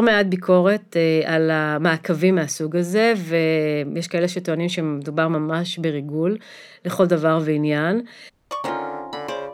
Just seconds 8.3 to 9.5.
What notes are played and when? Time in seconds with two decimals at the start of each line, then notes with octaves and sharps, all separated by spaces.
8.51 D5 C#6
8.64 D3 D#3 C4 C#4 F4 A#4
9.13 D3 B5
9.28 C#3 C5 D5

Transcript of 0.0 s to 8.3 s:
מעט ביקורת אה, על המעקבים מהסוג הזה, ויש כאלה שטוענים שמדובר ממש בריגול לכל דבר ועניין.